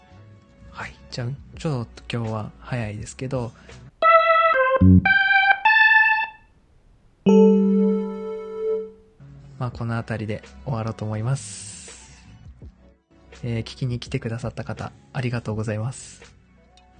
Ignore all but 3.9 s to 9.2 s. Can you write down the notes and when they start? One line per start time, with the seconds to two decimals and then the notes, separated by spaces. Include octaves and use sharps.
4.02 E5
4.54 C5
4.81 F#2
5.05 G5
5.65 A5
7.26 G3 A4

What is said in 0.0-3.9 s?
はい。じゃあ、ちょっと今日は早いですけど、